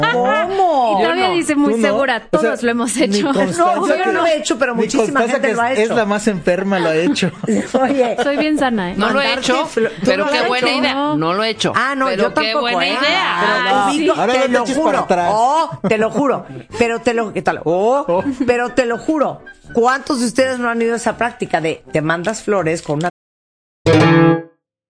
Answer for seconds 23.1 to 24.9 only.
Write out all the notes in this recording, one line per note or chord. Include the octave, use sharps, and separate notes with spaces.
E3
D#3
D3 E3